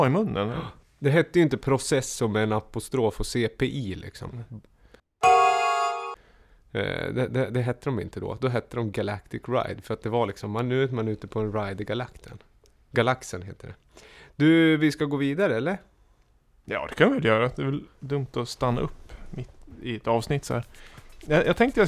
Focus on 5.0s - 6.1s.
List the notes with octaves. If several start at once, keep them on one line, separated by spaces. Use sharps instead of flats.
G4 G#4 A#4 F5 F#5 C#6 D#7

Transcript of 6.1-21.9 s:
Eh, det, det, det hette de inte då. Då hette de Galactic Ride. För att det var liksom, man, nu är man ute på en ride i galakten. Galaxen heter det. Du, vi ska gå vidare eller? Ja, det kan vi väl göra. Det är väl dumt att stanna upp mitt i ett avsnitt så här. Jag, jag tänkte jag